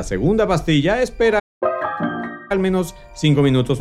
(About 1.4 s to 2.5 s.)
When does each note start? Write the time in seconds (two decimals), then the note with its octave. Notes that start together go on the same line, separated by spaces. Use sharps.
1.62 F#4 C5 D#5 E5 D#6
1.81 G#5 D6 E6 G6 G#6 A#6
2.00 A#1 E2 D4 F5 G6
2.23 A#6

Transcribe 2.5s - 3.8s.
al menos 5 minutos